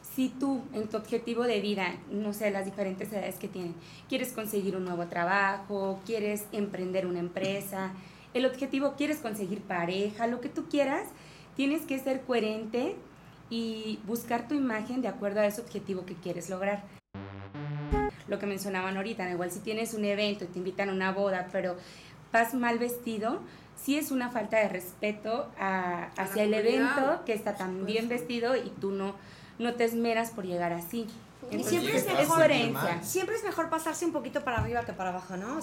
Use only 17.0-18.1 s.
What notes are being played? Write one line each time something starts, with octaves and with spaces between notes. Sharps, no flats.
G2
D3
C4 G#4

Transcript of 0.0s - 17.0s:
si tú en tu objetivo de vida, no sé, las diferentes edades que tienen, quieres conseguir un nuevo trabajo, quieres emprender una empresa, el objetivo quieres conseguir pareja, lo que tú quieras, tienes que ser coherente y buscar tu imagen de acuerdo a ese objetivo que quieres lograr.